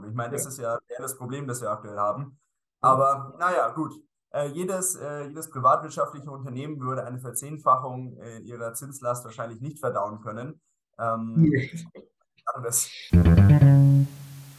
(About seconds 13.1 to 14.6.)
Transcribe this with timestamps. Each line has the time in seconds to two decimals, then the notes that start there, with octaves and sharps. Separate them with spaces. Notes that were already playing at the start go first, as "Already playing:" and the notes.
13.13 F2
13.25 E2
13.37 G2
13.49 D3
13.61 C#3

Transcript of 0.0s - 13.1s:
Und ich meine, das ja. ist ja eher das Problem, das wir aktuell haben. Aber naja, gut. Äh, jedes, äh, jedes privatwirtschaftliche Unternehmen würde eine Verzehnfachung äh, ihrer Zinslast wahrscheinlich nicht verdauen können. Ähm, das